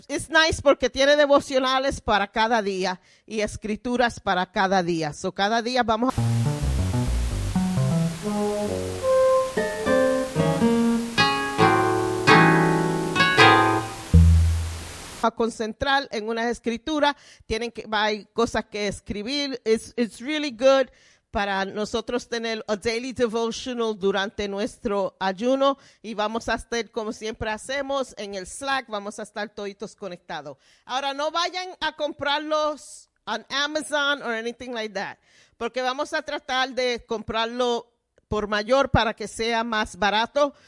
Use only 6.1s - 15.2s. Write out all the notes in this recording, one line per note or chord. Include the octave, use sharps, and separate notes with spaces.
A#2
D3
C2
F#2
B2
A#1
G1
F#3
C3
E3
G#3
F#2
C5
A4 D#5
C4 D5
D#3 E3 C#4
A#3
C#4 G#4
A2 F#3 C4
E3 F#3 G3 A3 C#4 D#4
F#4 C#5
A2 B3 C4 G#4 A#4 A5
E2